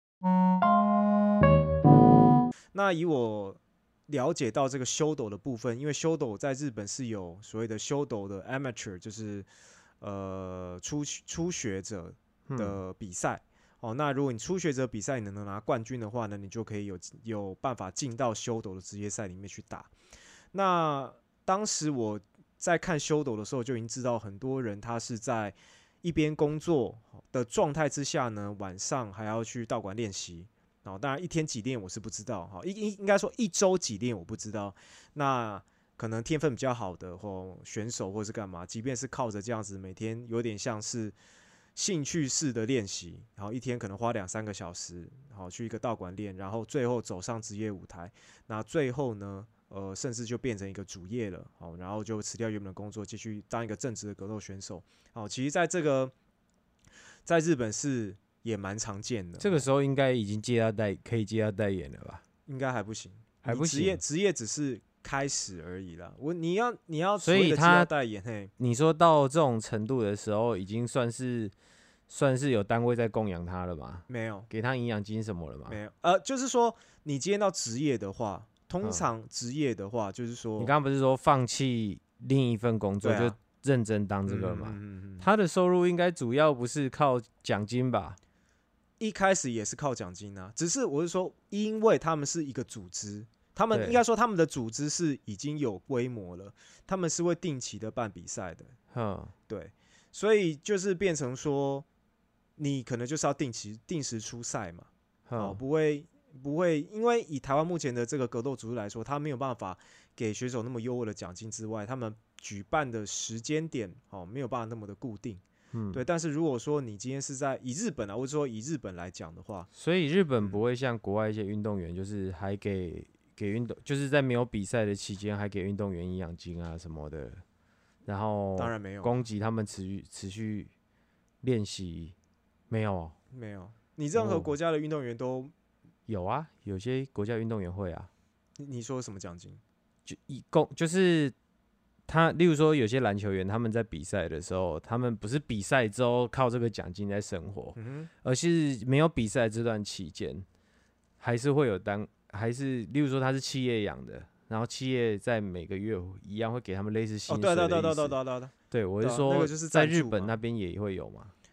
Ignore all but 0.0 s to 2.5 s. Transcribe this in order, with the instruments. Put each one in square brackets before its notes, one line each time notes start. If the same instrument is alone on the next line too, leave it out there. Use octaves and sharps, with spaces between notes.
[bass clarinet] F#3
[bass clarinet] G#3 [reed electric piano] F5 C6
[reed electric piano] D#2 C#5
[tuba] A1 [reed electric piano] D3 [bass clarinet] B3